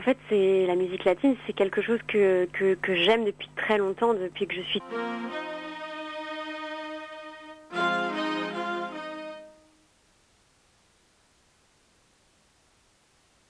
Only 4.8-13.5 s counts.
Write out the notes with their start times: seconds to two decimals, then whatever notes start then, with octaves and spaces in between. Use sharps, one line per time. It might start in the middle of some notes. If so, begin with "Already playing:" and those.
Already playing: F3 C4
4.91 A#3 A#4
5.31 D#4 D#5
7.73 F3 G#3 C4 F4 F5
8.13 D#4 D#5
8.54 F4 F5
8.93 D#4 D#5